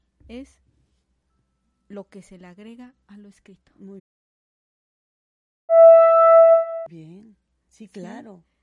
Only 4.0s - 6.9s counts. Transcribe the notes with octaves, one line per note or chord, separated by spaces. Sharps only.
E5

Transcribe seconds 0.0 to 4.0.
es lo que se le agrega a lo escrito. Muy